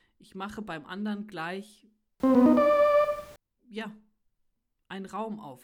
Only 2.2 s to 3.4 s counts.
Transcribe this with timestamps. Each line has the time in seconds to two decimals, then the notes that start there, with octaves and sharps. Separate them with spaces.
2.23 C4
2.35 B3
2.46 D#4
2.57 D5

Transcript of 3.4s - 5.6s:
ja, einen Raum auf.